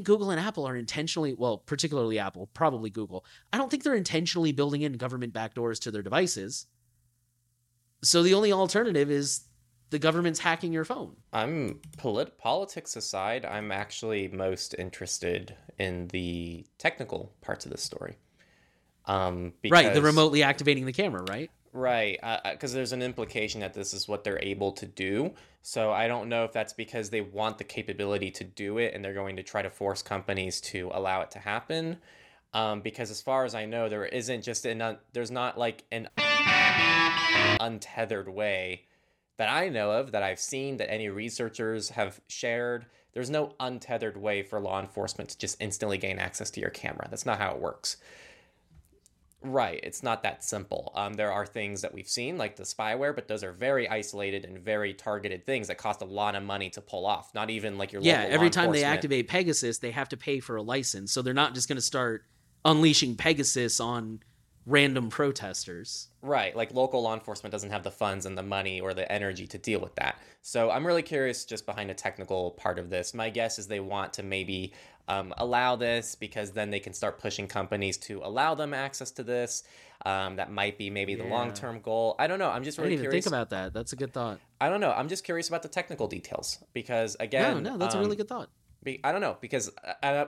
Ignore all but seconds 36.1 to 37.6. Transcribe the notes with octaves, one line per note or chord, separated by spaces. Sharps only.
D4
G3 F#4
E3
E4 B5
G#2 F3